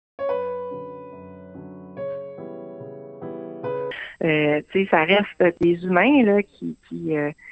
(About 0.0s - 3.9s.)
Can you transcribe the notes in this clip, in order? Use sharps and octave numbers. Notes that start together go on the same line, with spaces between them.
C#5
F#2 B4
D3 F#3 C#4
F#2
D3 F#3 C#4
C#3 C#5
E3 G3 B3 E4
C#3
E3 G3 B3 E4
C#3 B4